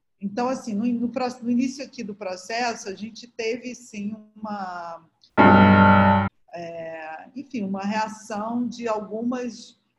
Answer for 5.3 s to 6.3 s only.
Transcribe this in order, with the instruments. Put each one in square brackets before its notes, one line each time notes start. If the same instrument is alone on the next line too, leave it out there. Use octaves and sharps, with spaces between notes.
[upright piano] B1 G2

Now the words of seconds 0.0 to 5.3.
Então, assim, no, no, no, início aqui do processo, a gente teve, sim, uma,